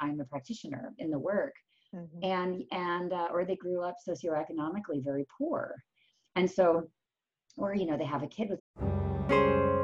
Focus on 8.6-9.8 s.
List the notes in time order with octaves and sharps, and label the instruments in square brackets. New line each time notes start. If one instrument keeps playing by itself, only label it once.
[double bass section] C#2 F#2 G3
[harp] C#4 G#4 C5